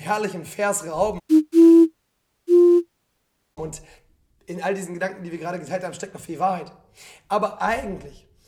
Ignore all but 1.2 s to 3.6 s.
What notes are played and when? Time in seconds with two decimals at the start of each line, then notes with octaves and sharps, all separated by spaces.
1.30 D#4
1.54 E4
2.49 F4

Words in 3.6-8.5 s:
und in all diesen Gedanken, die wir gerade geteilt haben, steckt noch viel Wahrheit. Aber eigentlich